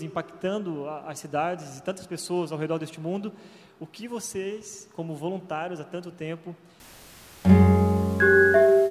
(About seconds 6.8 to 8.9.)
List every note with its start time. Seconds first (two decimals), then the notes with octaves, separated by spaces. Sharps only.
7.45 F#2 G#3
8.20 G4 F#6 G#6
8.54 G4 E5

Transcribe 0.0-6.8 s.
impactando as cidades e tantas pessoas ao redor deste mundo, o que vocês, como voluntários há tanto tempo,